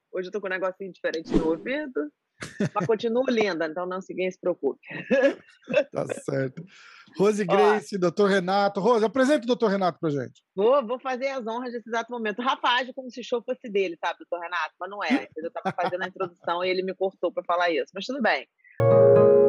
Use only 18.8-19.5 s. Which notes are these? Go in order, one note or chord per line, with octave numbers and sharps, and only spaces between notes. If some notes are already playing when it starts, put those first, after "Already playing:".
Already playing: A#2 C#5
G#3
G#3